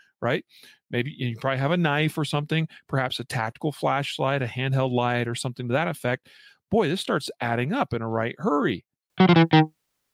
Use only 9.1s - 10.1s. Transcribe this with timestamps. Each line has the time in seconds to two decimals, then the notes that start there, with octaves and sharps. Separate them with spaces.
9.20 F#3
9.29 F3
9.36 E3
9.53 D#3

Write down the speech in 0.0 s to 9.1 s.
Right? Maybe you probably have a knife or something, perhaps a tactical flashlight, a handheld light, or something to that effect. Boy, this starts adding up in a right hurry.